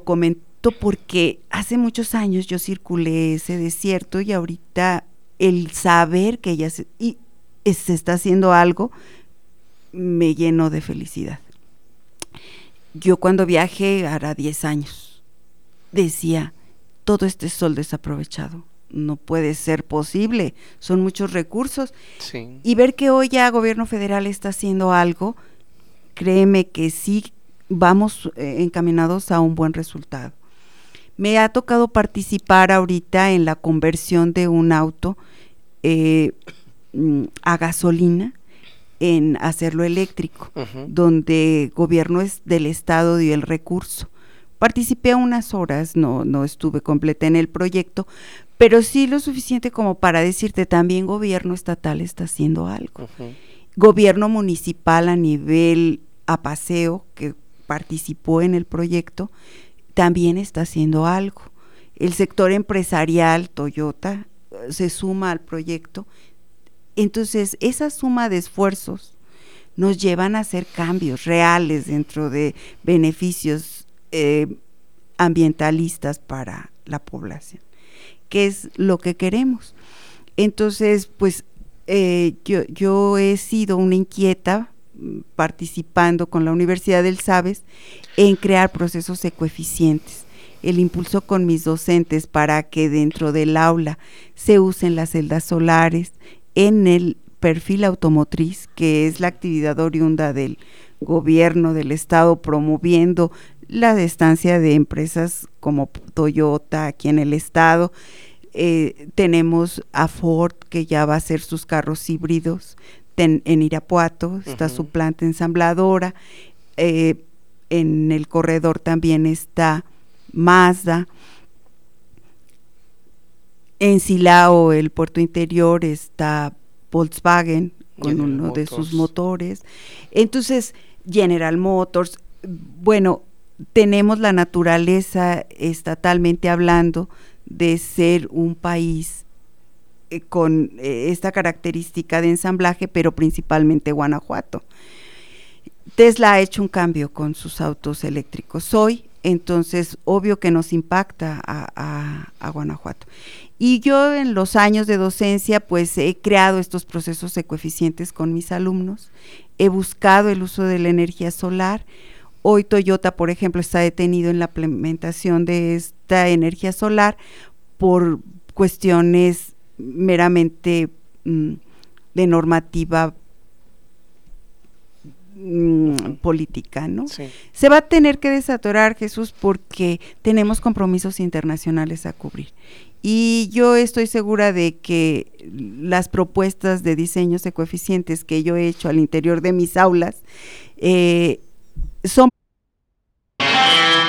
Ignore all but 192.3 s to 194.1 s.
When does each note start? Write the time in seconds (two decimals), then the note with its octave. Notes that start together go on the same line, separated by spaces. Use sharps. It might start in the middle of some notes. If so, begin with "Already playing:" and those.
193.40 C#3
193.47 A#3
193.54 C4
193.61 E3